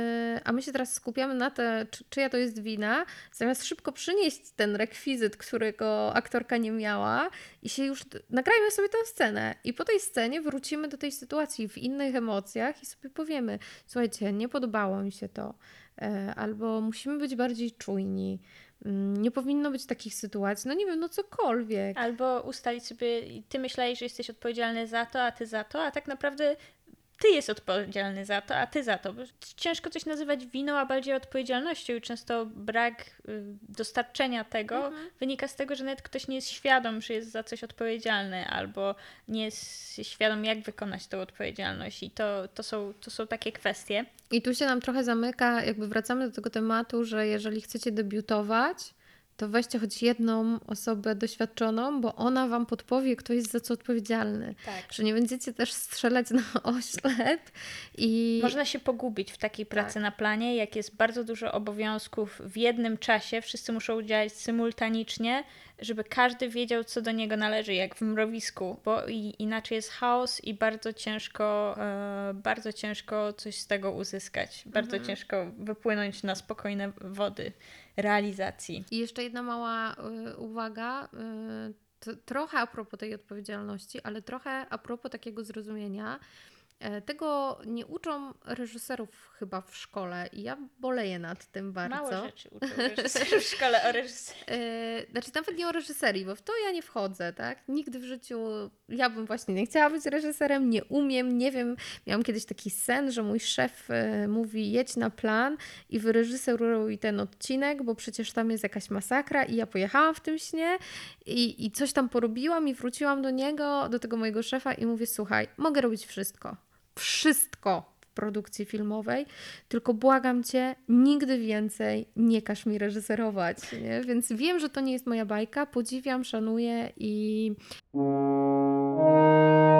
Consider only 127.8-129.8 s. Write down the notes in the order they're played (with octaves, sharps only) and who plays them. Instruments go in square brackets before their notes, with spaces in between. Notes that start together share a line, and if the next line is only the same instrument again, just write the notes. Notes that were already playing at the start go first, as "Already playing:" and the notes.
[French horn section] C#3 C#4
D#3 D#4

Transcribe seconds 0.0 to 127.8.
a my się teraz skupiamy na to, czy, czyja to jest wina, zamiast szybko przynieść ten rekwizyt, którego aktorka nie miała i się już nagrajmy sobie tę scenę. I po tej scenie wrócimy do tej sytuacji w innych emocjach i sobie powiemy, słuchajcie, nie podobało mi się to, yy, albo musimy być bardziej czujni, mm, nie powinno być takich sytuacji, no nie wiem, no cokolwiek. Albo ustalić sobie, ty myślałeś, że jesteś odpowiedzialny za to, a ty za to, a tak naprawdę ty jest odpowiedzialny za to, a ty za to. Ciężko coś nazywać winą, a bardziej odpowiedzialnością i często brak y, dostarczenia tego mhm. wynika z tego, że nawet ktoś nie jest świadom, że jest za coś odpowiedzialny albo nie jest świadom, jak wykonać tą odpowiedzialność i to, to, są, to są takie kwestie. I tu się nam trochę zamyka, jakby wracamy do tego tematu, że jeżeli chcecie debiutować, to weźcie choć jedną osobę doświadczoną, bo ona wam podpowie, kto jest za co odpowiedzialny. Tak. Że nie będziecie też strzelać na oślep i... Można się pogubić w takiej pracy tak. na planie, jak jest bardzo dużo obowiązków w jednym czasie, wszyscy muszą działać symultanicznie, żeby każdy wiedział, co do niego należy, jak w mrowisku, bo inaczej jest chaos i bardzo ciężko, e, bardzo ciężko coś z tego uzyskać. Bardzo mhm. ciężko wypłynąć na spokojne wody realizacji. I jeszcze jedna mała y, uwaga. Y, trochę a propos tej odpowiedzialności, ale trochę a propos takiego zrozumienia, tego nie uczą reżyserów chyba w szkole i ja boleję nad tym bardzo. Mało rzeczy uczą reżyserów w szkole o reżyserii. E, znaczy nawet nie o reżyserii, bo w to ja nie wchodzę, tak? Nigdy w życiu ja bym właśnie nie chciała być reżyserem, nie umiem, nie wiem. Miałam kiedyś taki sen, że mój szef e, mówi jedź na plan i wyreżyseruj ten odcinek, bo przecież tam jest jakaś masakra i ja pojechałam w tym śnie i, i coś tam porobiłam i wróciłam do niego, do tego mojego szefa i mówię słuchaj, mogę robić wszystko wszystko w produkcji filmowej, tylko błagam cię, nigdy więcej nie każ mi reżyserować. Nie? Więc wiem, że to nie jest moja bajka, podziwiam, szanuję i,